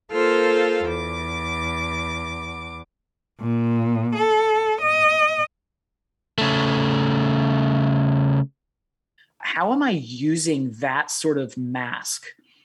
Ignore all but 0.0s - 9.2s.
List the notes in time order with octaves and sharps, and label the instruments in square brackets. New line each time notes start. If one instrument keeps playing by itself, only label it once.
[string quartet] A#3 F4 A4 C5 F5
E2 D6
[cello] A#2
A4
D#5
[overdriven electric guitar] C#3 A3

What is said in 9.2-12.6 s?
How am I using that sort of mask